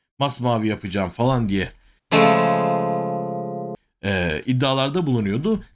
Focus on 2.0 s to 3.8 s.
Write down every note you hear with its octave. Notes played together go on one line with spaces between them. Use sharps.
C#3 F3 G#3 A3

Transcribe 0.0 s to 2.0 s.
masmavi yapacağım falan diye